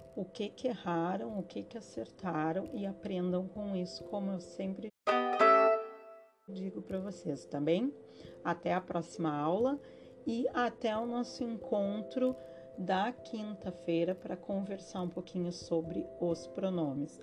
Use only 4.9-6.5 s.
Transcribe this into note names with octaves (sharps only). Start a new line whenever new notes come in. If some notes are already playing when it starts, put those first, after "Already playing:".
B3 D4 G4 D#5
D#5
A3 C#4 G4 E5